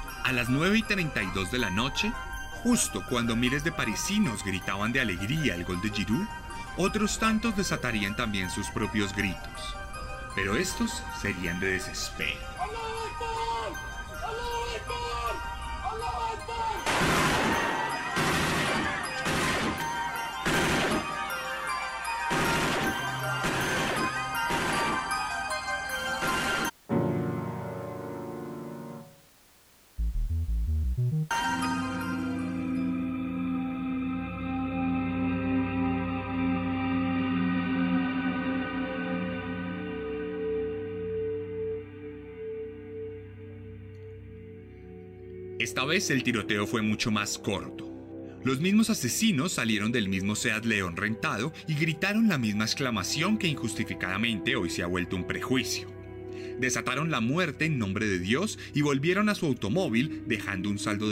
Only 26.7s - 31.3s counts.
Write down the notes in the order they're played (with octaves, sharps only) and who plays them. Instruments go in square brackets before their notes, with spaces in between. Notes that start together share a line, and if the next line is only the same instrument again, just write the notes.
[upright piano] A1 F#2 A#2 D3 F3
[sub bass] A1
D#1
E2
A1
D#2
B1
B2
D#3